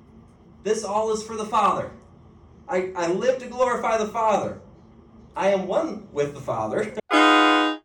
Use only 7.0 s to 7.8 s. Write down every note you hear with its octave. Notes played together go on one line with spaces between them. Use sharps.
D#4 F4 G#4 B4 F#5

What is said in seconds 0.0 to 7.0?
This all is for the Father. I, I live to glorify the Father. I am one with the Father.